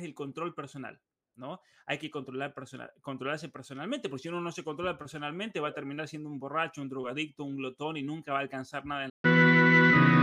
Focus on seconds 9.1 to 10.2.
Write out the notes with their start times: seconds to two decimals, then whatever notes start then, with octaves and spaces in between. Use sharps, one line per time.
9.24 E3 B3 F#4 B4
9.93 C#3 E3 B3 D#4